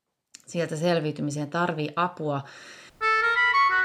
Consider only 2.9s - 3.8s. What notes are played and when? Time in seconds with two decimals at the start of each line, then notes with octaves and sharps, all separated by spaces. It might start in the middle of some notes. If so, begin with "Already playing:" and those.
3.01 A4
3.22 A#4
3.36 B5
3.54 C#6
3.70 F#4